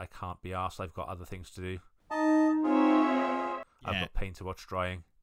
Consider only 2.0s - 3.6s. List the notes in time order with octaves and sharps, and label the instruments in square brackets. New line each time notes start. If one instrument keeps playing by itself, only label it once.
[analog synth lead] D#4 [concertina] D#5 A5
[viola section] C4 C#5 E5 [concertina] F4 G#4